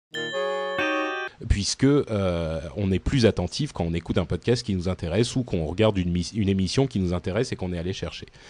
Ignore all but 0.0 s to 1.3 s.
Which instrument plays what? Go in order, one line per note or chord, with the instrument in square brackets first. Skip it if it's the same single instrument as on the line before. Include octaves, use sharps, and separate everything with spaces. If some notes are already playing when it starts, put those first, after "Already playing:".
[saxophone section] A#2 D#3 [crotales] A6 G7
[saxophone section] F#3 G#4 [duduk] C#5
[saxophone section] D#4 [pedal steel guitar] F#4 G4 D#5 [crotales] G6 D#7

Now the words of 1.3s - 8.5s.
puisque euh, on est plus attentif quand on écoute un podcast qui nous intéresse ou qu'on regarde une, une émission qui nous intéresse et qu'on est allé chercher.